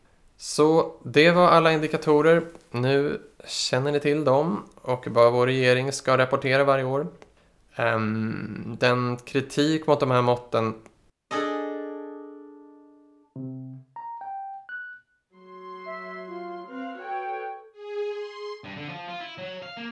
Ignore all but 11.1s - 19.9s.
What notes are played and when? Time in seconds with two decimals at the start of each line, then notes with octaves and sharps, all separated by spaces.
11.31 D4 G#4 A4 D#5
13.36 C3
13.96 A#5
14.21 G5
14.69 F#6
15.34 F#3 C6
15.86 E5
16.27 F4
16.68 C4 B4 F5
16.98 F#4 A4 C#5 G5
17.72 G#4
18.08 C6
18.64 G2
18.77 D3
18.89 F3
19.08 F4
19.20 E4
19.38 F#3
19.62 F5
19.77 A#3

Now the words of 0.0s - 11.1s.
Så det var alla indikatorer. Nu känner ni till dem och vad vår regering ska rapportera varje år. Ehm, den kritik mot de här måtten